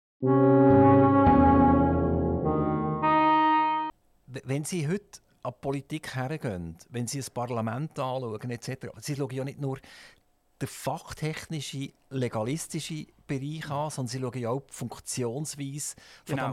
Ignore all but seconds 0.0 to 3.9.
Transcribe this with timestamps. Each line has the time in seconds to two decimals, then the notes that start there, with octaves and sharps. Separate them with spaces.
0.23 C3 C#4
0.70 G#2
1.26 F1 E2 B3
2.43 D2 D#3
3.03 D#4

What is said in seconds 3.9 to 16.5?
Wenn Sie heute an die Politik hergehen, wenn Sie das Parlament anschauen, etc., Sie schauen ja nicht nur den fachtechnischen, legalistischen Bereich an, sondern sie schauen ja auch die Funktionsweise von Genau.